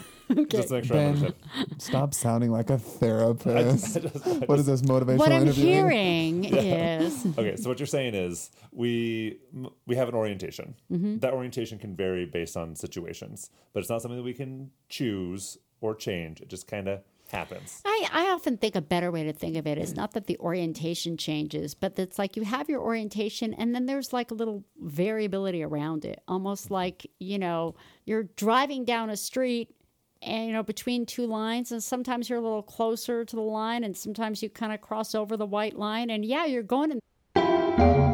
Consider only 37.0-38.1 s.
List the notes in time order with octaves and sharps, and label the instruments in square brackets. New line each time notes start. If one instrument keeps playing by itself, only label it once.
[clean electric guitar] E4 F4 G4
[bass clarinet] E2 [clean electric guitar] A#3 F5 G5
[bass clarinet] C#3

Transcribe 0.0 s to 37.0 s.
Okay. Just to make sure I Ben, understand. stop sounding like a therapist. what is this motivational What I'm interviewing? hearing is Okay, so what you're saying is we we have an orientation. Mm-hmm. That orientation can vary based on situations, but it's not something that we can choose or change. It just kind of happens. I, I often think a better way to think of it is not that the orientation changes, but it's like you have your orientation and then there's like a little variability around it. Almost like, you know, you're driving down a street and you know between two lines and sometimes you're a little closer to the line and sometimes you kind of cross over the white line and yeah you're going in